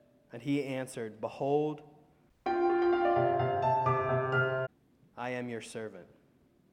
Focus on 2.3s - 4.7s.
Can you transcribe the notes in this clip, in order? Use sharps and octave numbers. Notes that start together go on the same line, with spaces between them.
F4 G5
F4
G5
F4 F5
D5
C3 F5
C3 F5
C3 A5
C3 D6
C3
C3 F6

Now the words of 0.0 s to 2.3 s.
And he answered, Behold,